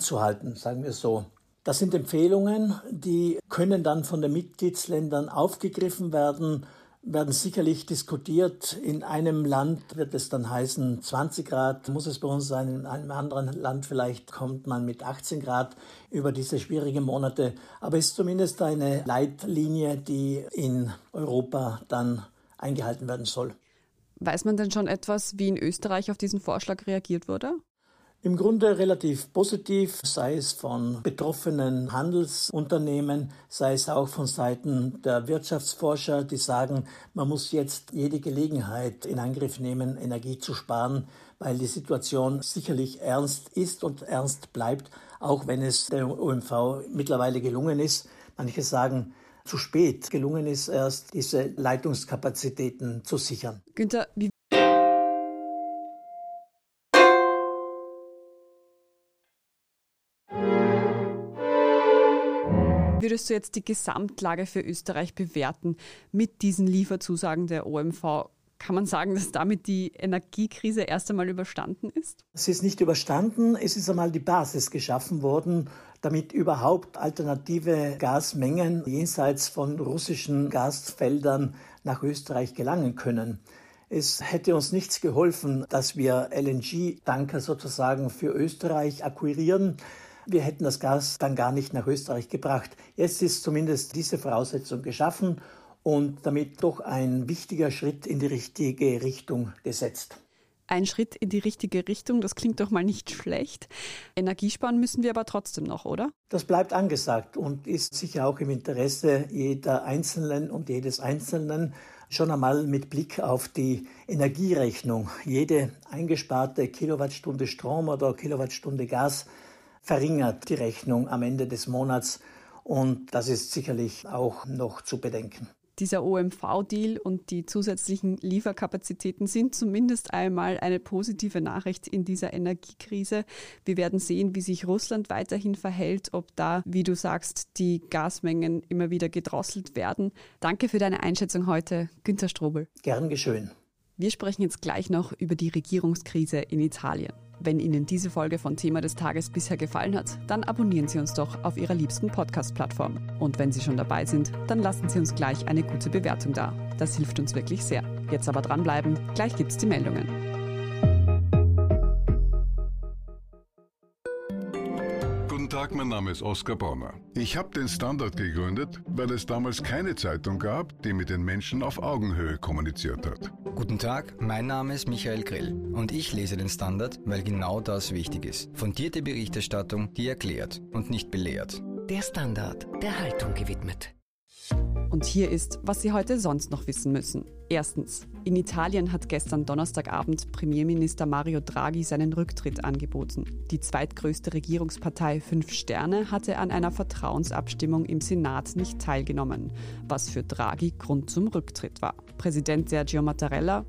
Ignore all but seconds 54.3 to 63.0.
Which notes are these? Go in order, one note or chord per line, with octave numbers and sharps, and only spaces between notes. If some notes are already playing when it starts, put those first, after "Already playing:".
D#4 G4 C5 F5
F4 F#4 C5
A#2 G3 G#4
D4 A4 B4 C5
E2 G#2 F3 F#3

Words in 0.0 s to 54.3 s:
zu halten, sagen wir so. Das sind Empfehlungen, die können dann von den Mitgliedsländern aufgegriffen werden, werden sicherlich diskutiert. In einem Land wird es dann heißen 20 Grad, muss es bei uns sein. In einem anderen Land vielleicht kommt man mit 18 Grad über diese schwierigen Monate. Aber es ist zumindest eine Leitlinie, die in Europa dann eingehalten werden soll. Weiß man denn schon etwas, wie in Österreich auf diesen Vorschlag reagiert wurde? Im Grunde relativ positiv, sei es von betroffenen Handelsunternehmen, sei es auch von Seiten der Wirtschaftsforscher, die sagen, man muss jetzt jede Gelegenheit in Angriff nehmen, Energie zu sparen, weil die Situation sicherlich ernst ist und ernst bleibt, auch wenn es der OMV mittlerweile gelungen ist. Manche sagen, zu spät gelungen ist, erst diese Leitungskapazitäten zu sichern. Günther, wie